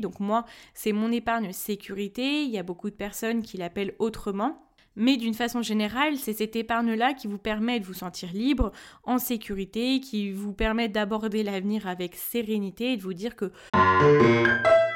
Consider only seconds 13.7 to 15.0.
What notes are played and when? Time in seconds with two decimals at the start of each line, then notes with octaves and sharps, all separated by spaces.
13.74 F#2
14.00 D3
14.20 A#2
14.45 G6
14.65 E5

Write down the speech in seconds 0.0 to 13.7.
Donc moi, c'est mon épargne sécurité. Il y a beaucoup de personnes qui l'appellent autrement. Mais d'une façon générale, c'est cette épargne-là qui vous permet de vous sentir libre, en sécurité, qui vous permet d'aborder l'avenir avec sérénité et de vous dire que